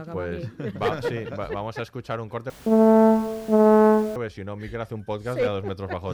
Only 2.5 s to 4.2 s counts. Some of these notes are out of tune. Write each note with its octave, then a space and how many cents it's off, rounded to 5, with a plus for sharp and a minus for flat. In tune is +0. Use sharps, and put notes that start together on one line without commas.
A3 +10
A3 -40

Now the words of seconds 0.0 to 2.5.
acaba Pues va- sí, va- vamos a escuchar un corte,